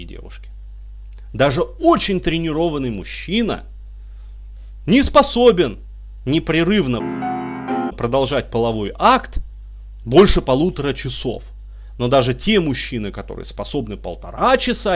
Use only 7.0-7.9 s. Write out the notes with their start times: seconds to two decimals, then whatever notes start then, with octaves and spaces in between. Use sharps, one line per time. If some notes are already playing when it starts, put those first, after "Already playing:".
Already playing: C#2 C3 F3 G#3
7.22 F#5
7.68 B2 G#3 C4 F4 G5